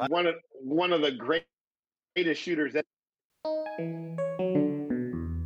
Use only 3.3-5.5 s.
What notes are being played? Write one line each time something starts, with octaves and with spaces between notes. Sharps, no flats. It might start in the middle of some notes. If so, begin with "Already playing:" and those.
D#4
G#5
E3
C#5
F#3
D3
B2
E2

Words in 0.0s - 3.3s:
out. one of one of the great, greatest shooters. That,